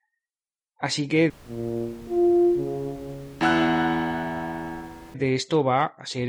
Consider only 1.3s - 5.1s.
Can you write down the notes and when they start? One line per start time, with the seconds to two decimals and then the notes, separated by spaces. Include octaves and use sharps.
1.47 A#2
2.09 F4
2.56 C#3
3.41 E2 E4 F#5 E6 F#6